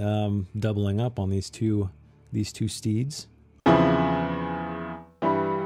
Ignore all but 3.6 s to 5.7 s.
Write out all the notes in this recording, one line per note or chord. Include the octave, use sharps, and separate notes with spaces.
E2 C#3 F3 C4 E4
G2 E3 G3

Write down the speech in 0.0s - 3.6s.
um, doubling up on these two these two steeds.